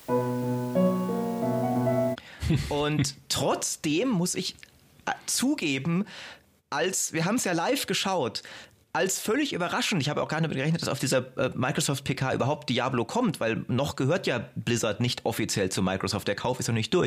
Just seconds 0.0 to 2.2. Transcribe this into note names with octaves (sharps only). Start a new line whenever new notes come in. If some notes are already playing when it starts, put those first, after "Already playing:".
B2 B4
B2
F#3 C#5
A#3
B2 E5
F#5
B2
E5